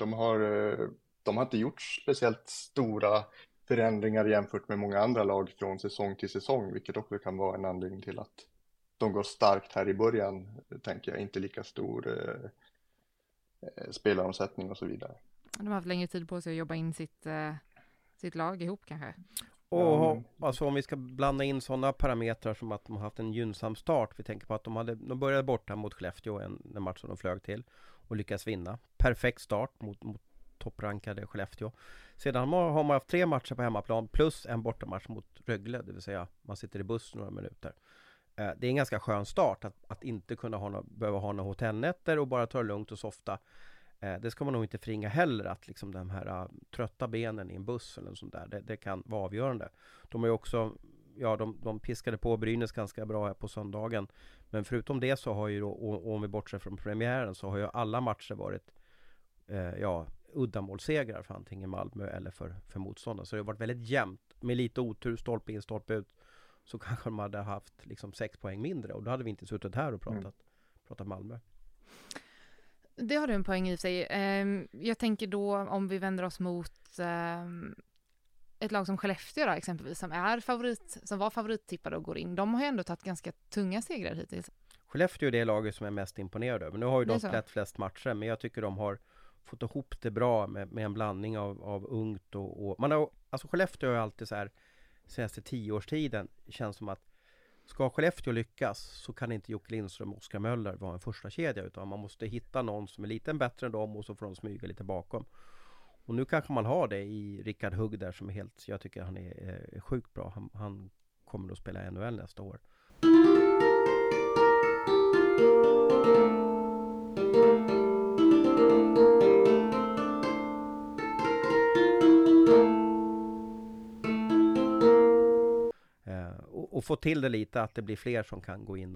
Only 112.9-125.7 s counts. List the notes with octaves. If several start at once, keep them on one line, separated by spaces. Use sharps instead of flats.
E4
F4
G4
A4
A#4
C5
D5
A#4
A4
G4
F4
A#3
D4
C4
A#3
A3
G3
A#3
A3
G3
E4
D4
C4
A#3
A3
A#3
G3
A3
C4
D4
C5
A4
C5
A#4
C5
A#4
F4
E4
E4
A3 A#3
A3
E4
C4
A#3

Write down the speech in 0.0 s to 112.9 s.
De har, de har inte gjort speciellt stora förändringar jämfört med många andra lag från säsong till säsong, vilket också kan vara en anledning till att de går starkt här i början, tänker jag, inte lika stor eh, spelaromsättning och så vidare. De har haft längre tid på sig att jobba in sitt, eh, sitt lag ihop kanske? Och mm. alltså om vi ska blanda in sådana parametrar som att de har haft en gynnsam start. Vi tänker på att de, hade, de började borta mot Skellefteå, en, en match som de flög till och lyckas vinna. Perfekt start mot, mot topprankade Skellefteå. Sedan har man haft tre matcher på hemmaplan plus en bortamatch mot Rögle, det vill säga man sitter i buss några minuter. Eh, det är en ganska skön start att, att inte kunna ha behöva ha några hotellnätter och bara ta det lugnt och softa. Eh, det ska man nog inte förringa heller att liksom de här uh, trötta benen i en buss eller sånt där, det, det, kan vara avgörande. De har ju också, ja de, de piskade på Brynäs ganska bra här på söndagen. Men förutom det så har ju då, och, om vi bortser från premiären, så har ju alla matcher varit eh, ja, uddamålssegrar för antingen Malmö eller för, för motståndare. Så det har varit väldigt jämnt. Med lite otur, stolpe in, stolpe ut. Så kanske de hade haft liksom sex poäng mindre och då hade vi inte suttit här och pratat, mm. pratat Malmö. Det har du en poäng i sig. Ehm, jag tänker då om vi vänder oss mot ehm, ett lag som Skellefteå då, exempelvis, som är favorit, som var favorittippade och går in. De har ju ändå tagit ganska tunga segrar hittills. Skellefteå är det laget som är mest imponerad över. Nu har ju de släppt flest matcher, men jag tycker de har fått ihop det bra med, med en blandning av, av ungt och, och, man har, alltså Skellefteå har alltid så här senaste tioårstiden känns som att Ska Skellefteå lyckas så kan inte Jocke Lindström och Oskar Möller vara en första kedja utan man måste hitta någon som är lite bättre än dem och så får de smyga lite bakom. Och nu kanske man har det i Rickard Hugg där som är helt, jag tycker han är, är sjukt bra. Han, han kommer att spela NHL nästa år.